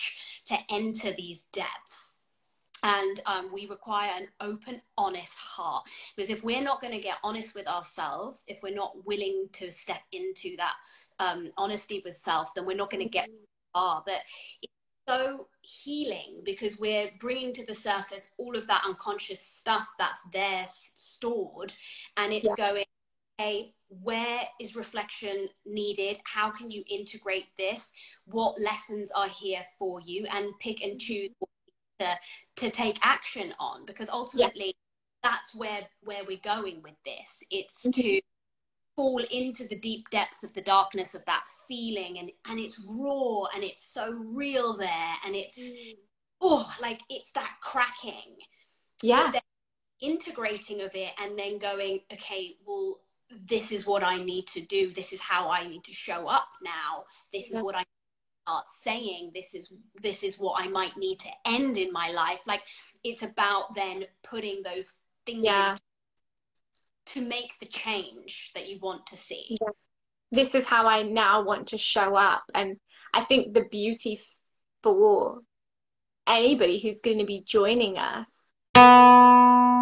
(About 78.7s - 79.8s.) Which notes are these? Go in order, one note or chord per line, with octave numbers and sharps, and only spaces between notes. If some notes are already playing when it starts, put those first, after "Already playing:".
B3